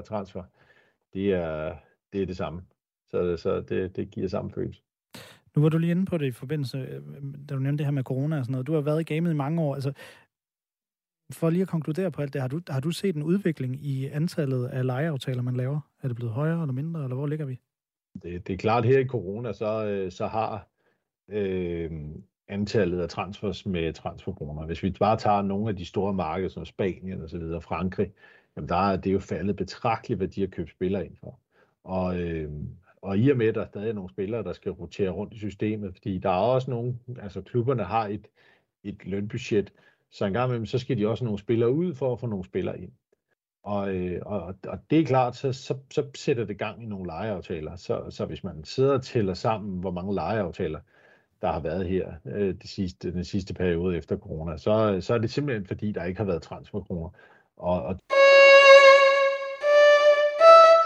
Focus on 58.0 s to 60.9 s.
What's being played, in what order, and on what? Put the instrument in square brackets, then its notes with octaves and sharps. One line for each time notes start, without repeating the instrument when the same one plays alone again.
[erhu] C#5
D5
E5